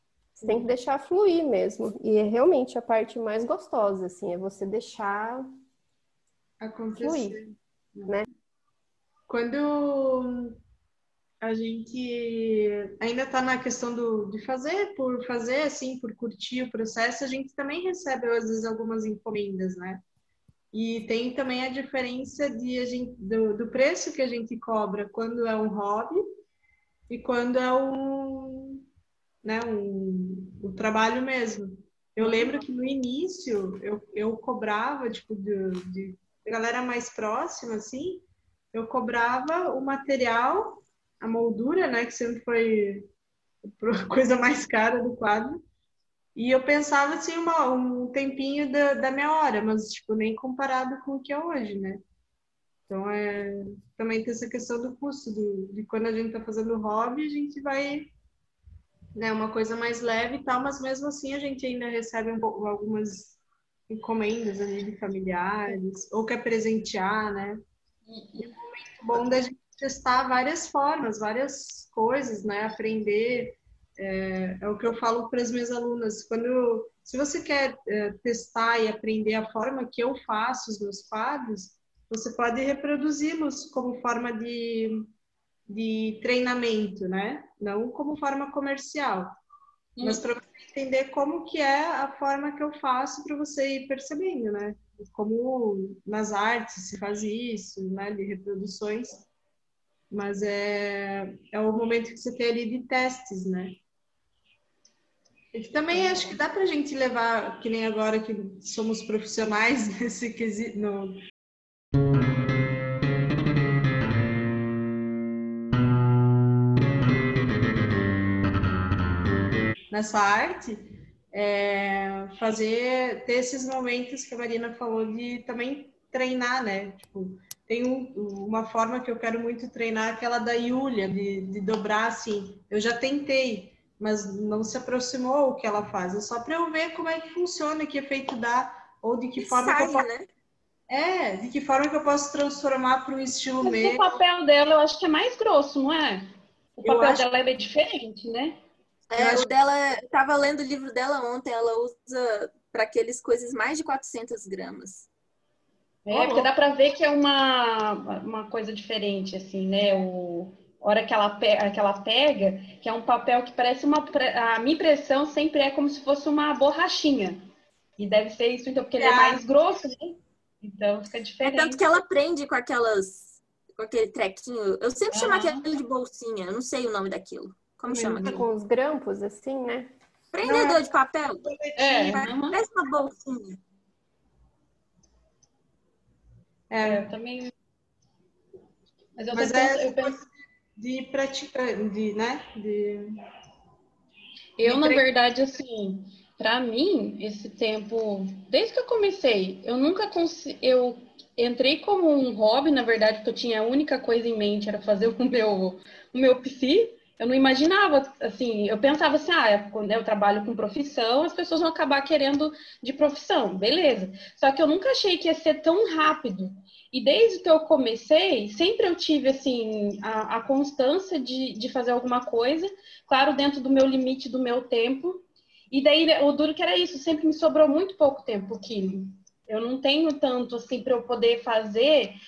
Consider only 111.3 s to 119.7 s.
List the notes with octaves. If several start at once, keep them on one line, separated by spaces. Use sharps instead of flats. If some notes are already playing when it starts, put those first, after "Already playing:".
C#3
B2
C3
C3
C#3
D3
D#3
D3
C#3
C3
A2
A#2
B2
D3
C#3
B2
C3
B2
G#2
A2
G#2
G2
F#2
F2
F#2
F#2
F2
G2
A2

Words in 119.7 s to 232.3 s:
nessa arte, é, fazer, ter esses momentos que a Marina falou de também treinar, né? Tipo, tem um- uma forma que eu quero muito treinar, aquela da Yulia, de, de dobrar assim. Eu já tentei, mas não se aproximou o que ela faz. É só para eu ver como é que funciona, que efeito dá, ou de que E forma que eu posso, né? é, de que forma que eu posso transformar para um estilo Mas o papel dela eu acho que é mais grosso, não é? O papel acho- dela é diferente, né? É, acho- o dela, eu tava lendo o livro dela ontem, ela usa para aqueles coisas mais de 400 gramas. É, porque dá pra ver que é uma, uma coisa diferente, assim, né? O, a hora que ela, pe- que ela pega, que é um papel que parece uma. A minha impressão sempre é como se fosse uma borrachinha. E deve ser isso, então, porque ele é É. mais grosso, né? Então fica É diferente. tanto que ela prende com aquelas. com aquele trequinho. Eu sempre chamo Aham. aquele de bolsinha, eu não sei o nome daquilo. Como chama Tá aquilo? com os grampos, assim, né? Prendedor de papel. É, Parece uma bolsinha. É, Eu também. Mas eu Mas é penso- eu penso. de praticar, de, né? De... Eu, na tre- verdade, assim, Para mim, esse tempo, desde que eu comecei, eu nunca consegui, eu entrei como um hobby, na verdade, porque eu tinha a única coisa em mente era fazer o meu o meu psi. Eu não imaginava, assim, eu pensava assim, ah, quando eu trabalho com profissão, as pessoas vão acabar querendo de profissão, beleza. Só que eu nunca achei que ia ser tão rápido. E desde que eu comecei, sempre eu tive, assim, a, a constância de, de fazer alguma coisa, claro, dentro do meu limite do meu tempo, e daí, o duro que era isso, sempre me sobrou muito pouco tempo, quilo. Eu não tenho tanto, assim, para eu poder fazer.